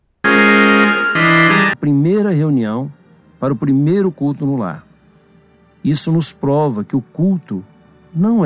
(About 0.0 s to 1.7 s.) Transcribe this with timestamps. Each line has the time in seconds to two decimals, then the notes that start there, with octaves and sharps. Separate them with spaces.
0.24 G#3 C#4 F4 G#4 A#4 C5
0.88 F6
1.15 E3 D4 D#5 B5 C6
1.50 G3 G#4 A5 A#5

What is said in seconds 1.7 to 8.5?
primeira reunião, para o primeiro culto no lar. Isso nos prova que o culto não